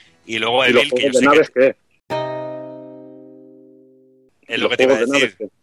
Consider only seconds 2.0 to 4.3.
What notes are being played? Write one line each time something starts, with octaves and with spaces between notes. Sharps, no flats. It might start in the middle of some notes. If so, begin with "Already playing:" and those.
C3 D#4 D#5